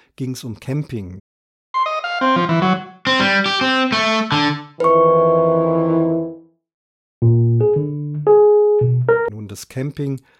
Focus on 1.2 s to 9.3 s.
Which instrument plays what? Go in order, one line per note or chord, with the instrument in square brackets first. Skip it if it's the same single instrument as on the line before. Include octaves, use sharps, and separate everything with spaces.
[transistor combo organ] C6
D#5
F5
C4
F3
E3
F#3
[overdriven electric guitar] C4
G3
G4
C4
A3
D3
[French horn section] F2 D#3 E3 [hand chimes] B4 C#6
[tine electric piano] A#2
G#4
D3
G#4
B2
A#4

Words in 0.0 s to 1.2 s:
ging es um Camping.